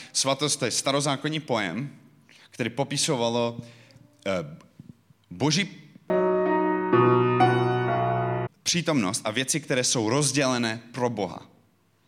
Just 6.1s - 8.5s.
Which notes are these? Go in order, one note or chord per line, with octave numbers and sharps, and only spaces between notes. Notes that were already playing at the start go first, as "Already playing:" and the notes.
Already playing: F#3 D#4 D#5
D#4
B2
B2 F#5
B1